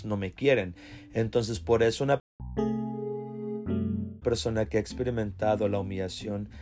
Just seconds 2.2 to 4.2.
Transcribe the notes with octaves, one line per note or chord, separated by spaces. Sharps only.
B1
C3 A3 G#4
F#2 C3 F#3 G3 A3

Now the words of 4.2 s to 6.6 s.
persona que ha experimentado la humillación